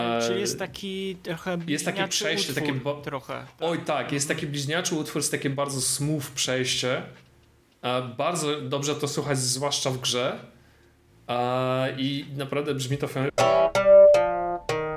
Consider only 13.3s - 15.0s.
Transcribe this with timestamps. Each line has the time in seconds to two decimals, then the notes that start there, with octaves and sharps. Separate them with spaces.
13.38 E3 G3 C#4 E5
13.75 G3
14.14 F3
14.69 D#3